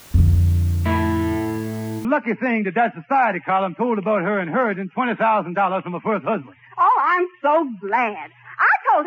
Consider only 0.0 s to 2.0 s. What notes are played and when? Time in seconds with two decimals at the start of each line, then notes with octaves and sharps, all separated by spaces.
0.14 F2 D3
0.86 A2 E4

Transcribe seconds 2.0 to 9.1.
lucky thing that that society column told about her inheriting $20,000 from her first husband. Oh, I'm so glad. I told